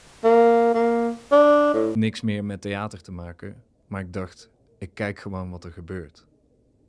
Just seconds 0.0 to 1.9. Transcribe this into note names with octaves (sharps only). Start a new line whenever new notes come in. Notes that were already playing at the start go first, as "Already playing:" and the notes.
A#3
A#3
D4
A2